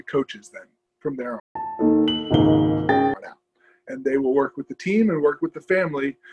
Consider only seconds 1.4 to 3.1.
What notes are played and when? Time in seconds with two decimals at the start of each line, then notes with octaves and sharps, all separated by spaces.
1.55 A5
1.79 D#2 D#3 A4
2.08 F#7
2.31 G#1 C#2 G#2 A#3 G7
2.89 C#4 G#4 G5 A6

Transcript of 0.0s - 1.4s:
the coaches then from there